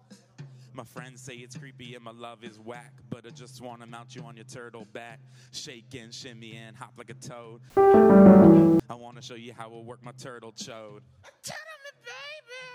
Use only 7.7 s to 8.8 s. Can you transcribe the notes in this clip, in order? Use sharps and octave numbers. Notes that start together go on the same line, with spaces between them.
G4
A3
G3
F#3
E3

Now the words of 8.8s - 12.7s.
I want to show you how I work my turtle chode. Tell me,